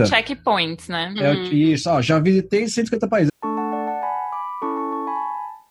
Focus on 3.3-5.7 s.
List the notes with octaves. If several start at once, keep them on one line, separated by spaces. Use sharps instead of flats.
A3 D4 A4 A5 C#6
F#5 A5
D5 F#5
F#5 A5
G#5 B5
B5 D6
C#4 E4 A4 A5 C#6
A5 C#6
A5 C#6
G#5 B5
A5